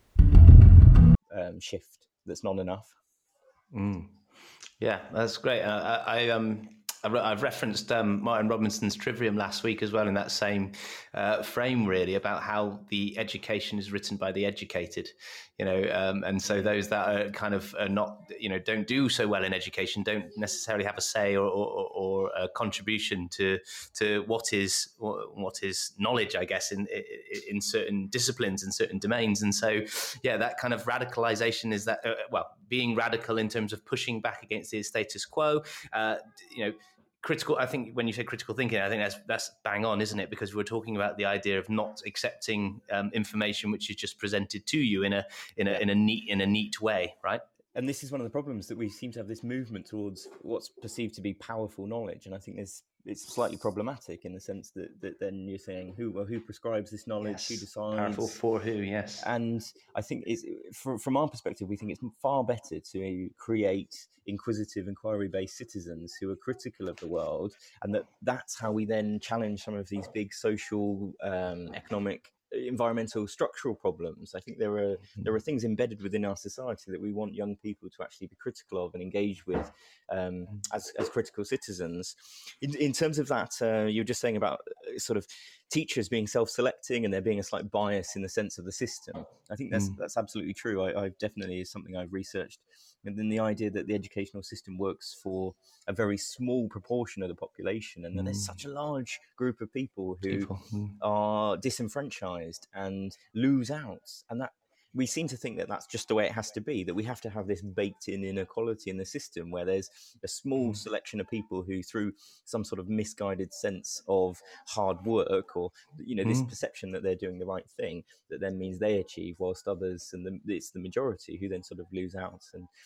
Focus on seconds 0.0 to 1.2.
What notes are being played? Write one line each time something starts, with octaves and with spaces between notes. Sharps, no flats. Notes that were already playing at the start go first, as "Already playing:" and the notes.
D3
F1 E2
E1 A2
F2
B2
E3 A#3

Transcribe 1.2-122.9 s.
um, shift that's not enough. Mm. Yeah, that's great. Uh, I, I um I've referenced um, Martin Robinson's Trivium last week as well in that same uh, frame, really, about how the education is written by the educated, you know, um, and so those that are kind of are not, you know, don't do so well in education don't necessarily have a say or, or, or a contribution to to what is what is knowledge, I guess, in in certain disciplines and certain domains, and so yeah, that kind of radicalization is that uh, well, being radical in terms of pushing back against the status quo, uh, you know critical i think when you say critical thinking i think that's that's bang on isn't it? Because we're talking about the idea of not accepting um, information which is just presented to you in a in a in a neat in a neat way right? And this is one of the problems that we seem to have this movement towards what's perceived to be powerful knowledge. And i think there's it's slightly problematic in the sense that, that then you're saying who well who prescribes this knowledge yes. who decides powerful for who yes and i think it's from, from our perspective we think it's far better to create inquisitive inquiry based citizens who are critical of the world and that that's how we then challenge some of these big social um, economic environmental structural problems. I think there are there are mm-hmm. things embedded within our society that we want young people to actually be critical of and engage with um, mm. as as critical citizens. In, in terms of that, uh, you were just saying about uh, sort of teachers being self-selecting and there being a slight bias in the sense of the system. I think that's mm. that's absolutely true. I, I definitely is something I've researched and then the idea that the educational system works for a very small proportion of the population, and then mm. there's such a large group of people who people. Mm. are disenfranchised and lose out, and that we seem to think that that's just the way it has to be that we have to have this baked in inequality in the system where there's a small mm. selection of people who through some sort of misguided sense of hard work or you know this mm. perception that they're doing the right thing that then means they achieve whilst others and the, it's the majority who then sort of lose out and